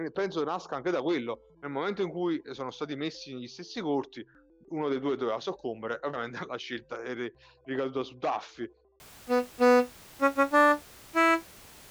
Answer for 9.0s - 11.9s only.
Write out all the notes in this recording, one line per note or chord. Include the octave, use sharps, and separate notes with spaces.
B3
B3
C#4
C#4
D4
E4